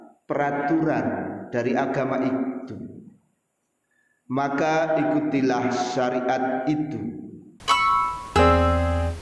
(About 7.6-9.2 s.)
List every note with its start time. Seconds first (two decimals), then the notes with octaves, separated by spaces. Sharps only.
7.68 B5 C#6 E6
8.36 E2 C4 G#4 D5 E6